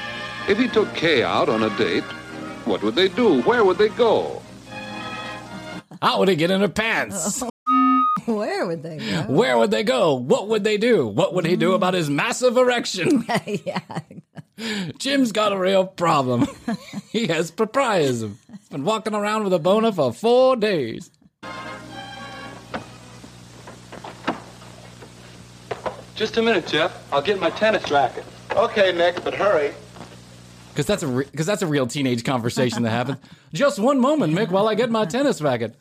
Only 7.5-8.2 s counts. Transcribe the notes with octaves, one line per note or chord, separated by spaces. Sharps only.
C4 D#6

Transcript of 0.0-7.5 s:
If he took Kay out on a date, what would they do? Where would they go? How would he get in her pants?